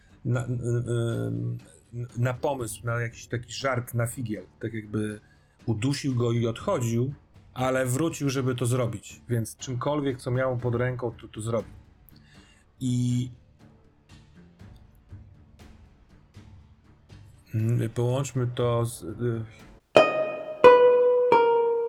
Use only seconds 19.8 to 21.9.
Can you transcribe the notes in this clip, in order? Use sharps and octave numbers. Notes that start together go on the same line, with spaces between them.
D#5
B4
A#4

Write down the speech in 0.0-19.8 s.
na, y, y, na pomysł, na jakiś taki żart na figiel. Tak jakby udusił go i odchodził, ale wrócił, żeby to zrobić. Więc czymkolwiek, co miał pod ręką, to, to zrobił. I połączmy to z.